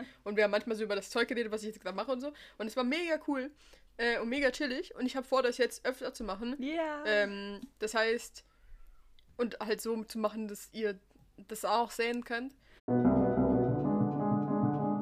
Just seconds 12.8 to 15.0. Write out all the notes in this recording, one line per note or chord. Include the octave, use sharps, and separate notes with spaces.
B2 B3
C2
B2 B3
C2
B2 B3
D3
G#3 D4
D3
G#3 D4
D3
G#3 D4
D3
G#3 D4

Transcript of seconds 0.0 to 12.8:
hat und wir haben manchmal so über das Zeug geredet, was ich jetzt gerade mache und so. Und es war mega cool äh, und mega chillig und ich habe vor, das jetzt öfter zu machen. Ja. Ähm, das heißt, und halt so zu machen, dass ihr das auch sehen könnt.